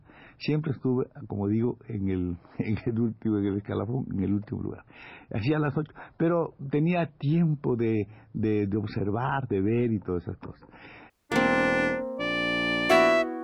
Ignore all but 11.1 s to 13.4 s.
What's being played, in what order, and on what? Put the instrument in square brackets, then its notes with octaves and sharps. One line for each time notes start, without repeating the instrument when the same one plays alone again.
[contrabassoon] E1 [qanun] A#3 C4 [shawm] D4
[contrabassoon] A#1 [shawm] D5
[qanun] B3 E4 F#4 [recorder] E5